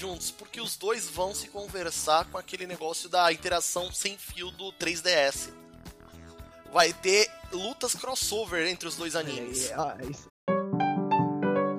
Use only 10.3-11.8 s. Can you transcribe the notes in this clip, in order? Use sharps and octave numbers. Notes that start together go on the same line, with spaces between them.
G3 C#5
D3
G5
G3
A5
D3
G3 B4
C#5